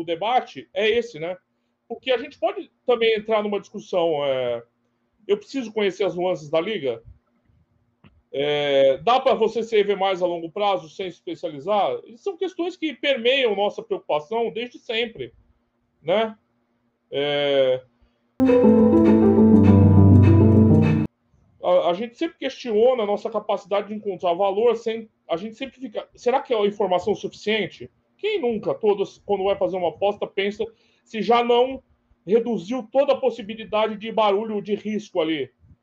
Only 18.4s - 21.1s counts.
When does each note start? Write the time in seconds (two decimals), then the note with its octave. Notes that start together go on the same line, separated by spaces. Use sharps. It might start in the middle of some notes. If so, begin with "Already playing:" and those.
Already playing: C4
18.48 B4
18.63 A3
18.78 B4
18.92 E4
19.08 A3
19.22 G4
19.37 A3
19.52 G2
19.67 G2
19.82 D#3
19.97 G2
20.11 B2
20.27 E4
20.41 A3
20.56 A3
20.70 D#3